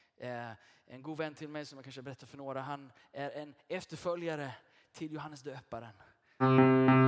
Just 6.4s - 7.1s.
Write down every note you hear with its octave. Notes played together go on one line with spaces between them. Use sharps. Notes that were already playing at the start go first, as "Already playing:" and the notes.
Already playing: C3
C3
C3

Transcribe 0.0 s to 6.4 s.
Eh, en god vän till mig som jag kanske berättar för några, han är en efterföljare till Johannes döparen.